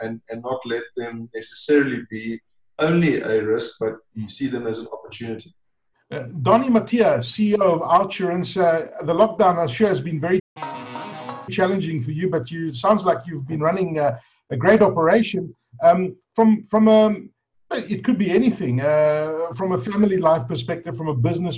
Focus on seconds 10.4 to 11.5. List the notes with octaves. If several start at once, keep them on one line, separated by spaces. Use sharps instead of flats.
D#3
C#3 D#4
B2
B2
C#3 D#4
G#3
D#3
B2
C#4